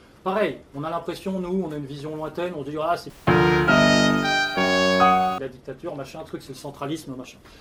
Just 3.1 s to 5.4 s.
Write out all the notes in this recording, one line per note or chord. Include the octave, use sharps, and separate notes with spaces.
D2 F3 A#4
G1 D#5 E5 F6
G5
F#2 C#5
F#5 D#6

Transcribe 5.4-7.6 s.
la dictature, machin, truc, c'est le centralisme, machin.